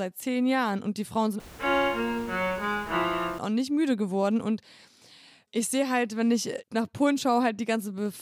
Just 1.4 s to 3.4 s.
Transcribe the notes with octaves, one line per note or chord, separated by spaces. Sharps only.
C#4 F4
A#3
F#3
G#3
E3 F3